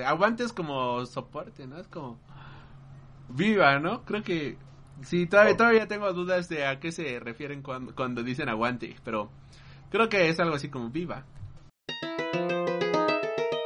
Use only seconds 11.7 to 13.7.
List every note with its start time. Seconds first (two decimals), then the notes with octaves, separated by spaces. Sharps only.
11.89 A#5
12.02 E4
12.19 B4
12.33 F3
12.49 C5
12.67 B4
12.81 G#4
12.94 D#4
13.08 E5
13.23 A4
13.38 A#4
13.52 D#5